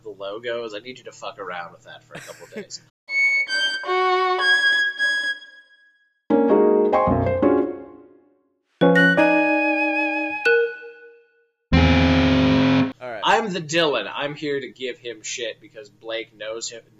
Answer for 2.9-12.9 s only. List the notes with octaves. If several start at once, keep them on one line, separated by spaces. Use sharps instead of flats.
C#7
G6
F#4
G#6
G#6
A#3 C#4 D4
G#3 A#3 D#4 F#4 G#4 A#4
C5 D#5 G5 G#5 C6 C#6
B1 F#2
C5
C#4 D4 F4 F#4 G#4 C#5
F3 C#4 B4
F#6 A#6
D#4 D5 G#5
A#4 F#6 E7
E2 C4 G#4